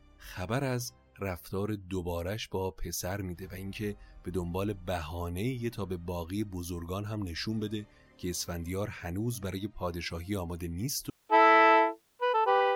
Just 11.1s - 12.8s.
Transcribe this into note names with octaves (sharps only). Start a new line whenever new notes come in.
E4 A4
B4
A4
G4 B4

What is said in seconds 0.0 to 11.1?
خبر از رفتار دوبارش با پسر میده و اینکه به دنبال بهانه یه تا به باقی بزرگان هم نشون بده که اسفندیار هنوز برای پادشاهی آماده نیست